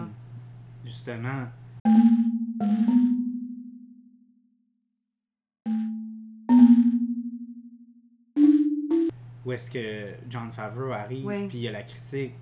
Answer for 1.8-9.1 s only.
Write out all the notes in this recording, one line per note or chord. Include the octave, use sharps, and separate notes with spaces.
A3
A#3
G#3
A3
A#3
B3
A3
B3
A#3
D4
D#4
E4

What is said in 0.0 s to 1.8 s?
scène, justement,